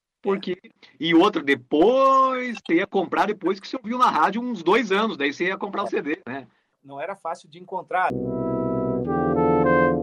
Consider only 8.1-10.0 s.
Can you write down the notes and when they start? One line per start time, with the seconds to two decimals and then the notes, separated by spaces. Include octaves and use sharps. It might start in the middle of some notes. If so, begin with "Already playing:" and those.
Already playing: C2 B2
8.18 E4
9.05 E2 D3 F3 G4
9.34 A4
9.63 C5